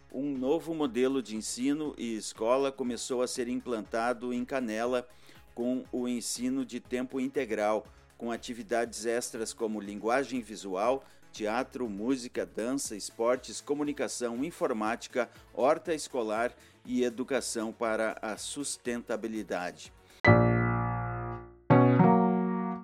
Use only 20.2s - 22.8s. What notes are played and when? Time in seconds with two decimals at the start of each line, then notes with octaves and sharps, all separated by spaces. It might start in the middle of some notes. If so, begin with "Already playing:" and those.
20.25 A#1 D5 B6
21.70 B2 C#4
21.99 F#3 A#3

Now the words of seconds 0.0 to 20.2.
um novo modelo de ensino e escola começou a ser implantado em Canela com o ensino de tempo integral, com atividades extras como linguagem visual, teatro, música, dança, esportes, comunicação, informática, horta escolar e educação para a sustentabilidade.